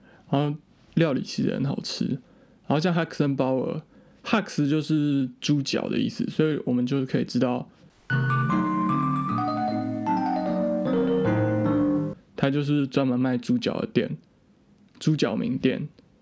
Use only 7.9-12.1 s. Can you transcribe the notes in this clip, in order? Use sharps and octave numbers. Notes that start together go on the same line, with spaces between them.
C3 D#3 A3 F#6
D6
F#3 A3 D#4 C6
D3 F#3 C4 D6
D6
D6
A#2 A3 D4 D#6
F#5
D#5
F#5
A2 A3 C4 D#4 D#5
F#3 C4 D#4 A5
G5
F#5
D#5
F#3 A#3 D#4 D5
D#3 F#3 C4 C5
A#4
A#4
A2 A3 D#4 C5
D#3 G3 D4